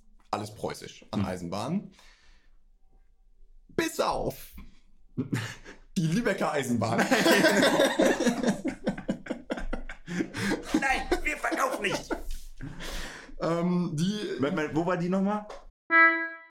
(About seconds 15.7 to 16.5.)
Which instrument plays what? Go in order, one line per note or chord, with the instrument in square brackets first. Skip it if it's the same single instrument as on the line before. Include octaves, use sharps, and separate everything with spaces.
[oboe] E4